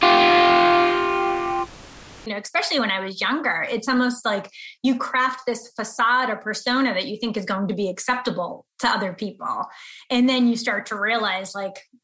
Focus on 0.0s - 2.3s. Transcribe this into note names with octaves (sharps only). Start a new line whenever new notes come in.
F4 G4